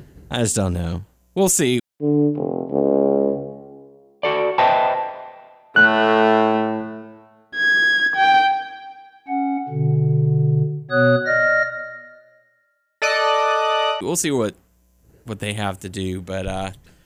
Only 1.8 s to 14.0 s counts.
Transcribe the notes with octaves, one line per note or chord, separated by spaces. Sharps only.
D3
F1
C#2
F#4 A4 D5
B4 C5 D#5 E5 G5 A5
A2 A3 F#6
G#6
G5
C#4 F#5
B2 D3
B2 B3 C#5 D#6 F#6
D5 D#5 F6 A#6
A4 D5 D#5 F#6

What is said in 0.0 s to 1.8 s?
I just don't know. We'll see.